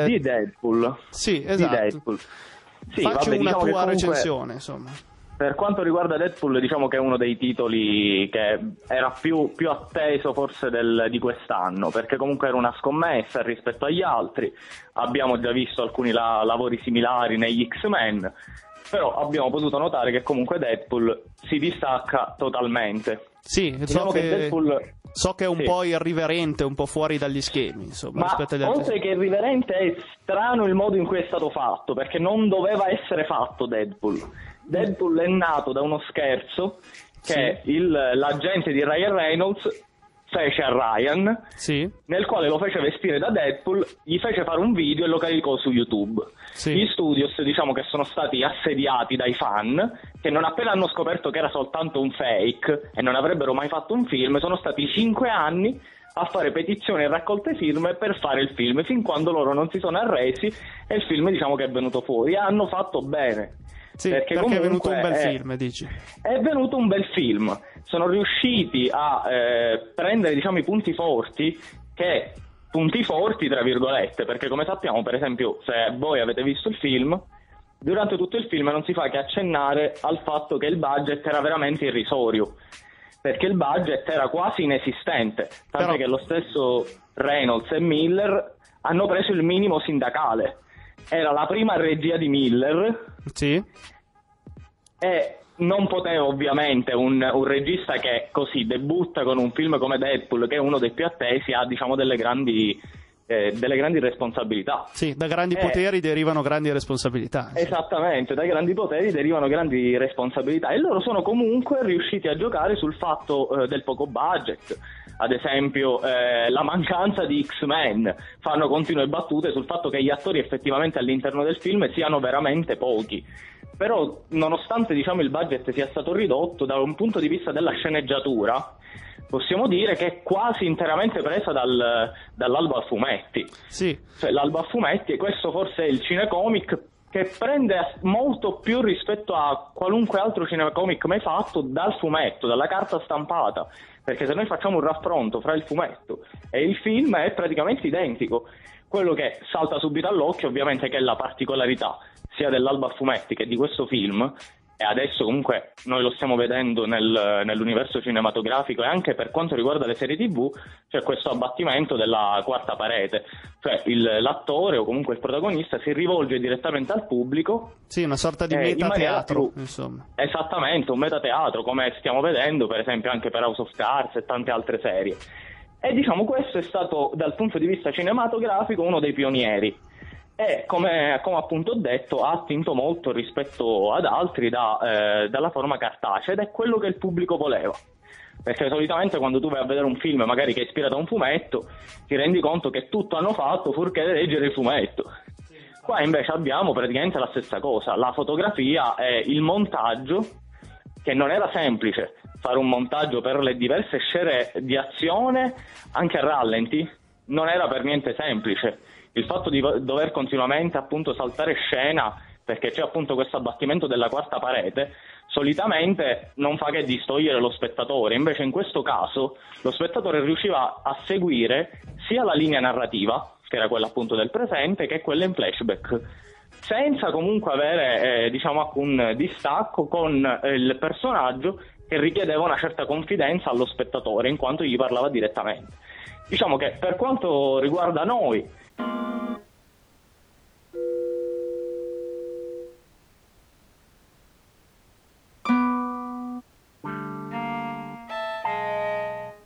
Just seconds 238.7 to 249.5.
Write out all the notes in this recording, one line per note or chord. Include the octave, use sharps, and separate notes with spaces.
G#3 A#3 B3 F4 D6
F4 B4
B3 D6
D3 G3 A3
A#3
E5 A5
B1 G#3 D#5 F5 A5